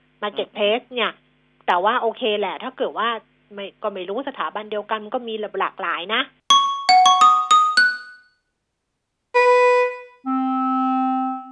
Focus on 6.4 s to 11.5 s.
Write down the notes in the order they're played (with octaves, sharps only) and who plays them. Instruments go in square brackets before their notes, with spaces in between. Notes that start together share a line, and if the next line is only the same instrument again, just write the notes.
[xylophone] C#6
F#5
C#6
D#6
D#6
F#6
[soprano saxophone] B4
[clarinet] C4